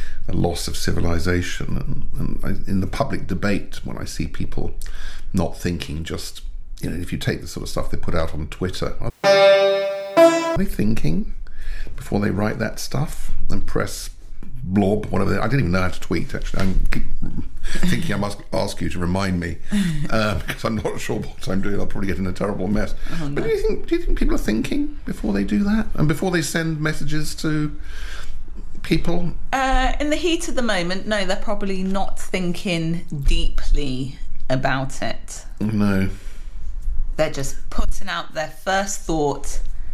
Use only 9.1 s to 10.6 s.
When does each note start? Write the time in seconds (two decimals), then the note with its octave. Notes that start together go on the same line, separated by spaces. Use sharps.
9.24 G3
10.17 E4